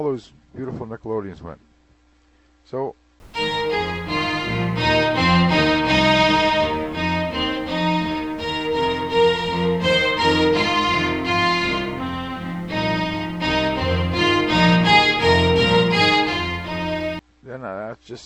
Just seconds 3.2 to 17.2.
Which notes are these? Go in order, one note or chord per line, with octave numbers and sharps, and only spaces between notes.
G#2 D#3 A#4
F2 F3 G#4
G#2 D#3 F4
C2 A#2 F3
D#2 D#3 D#4
F2 F3 C4
D#2 D#3 D#4
C2 C3 F3 D#4
G#2 D#3
D#2 D#3
F2 F3 D#4
D#2 D#3 C4
F2 F3 D#4
D#2 D#3
D#2 D#3 A#4
F2 C3 D#3 A#4
F2 F3 A#4
F2 F3
D#2 D#3 C5
F2 D#3 A#4
G#2 D#3 F4
F2 C3 D#3
G#2 F3 F4
C2 C3 D#3
F2 F3 C4
G#2 F3
C2 A#2 F3 D#4
G#2 F3
C2 C3 D#3 D#4
F2 D#3 C4
G#2 D#3 F4
C2 A#2 F3 D#4
D#2 D#3 G#4
F2 C3 D#3 A#4
C2 A#2 F3 A#4
G#2 D#3 G#4
F2 F3 F4
F2 F3 D#4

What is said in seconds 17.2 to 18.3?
then uh, that just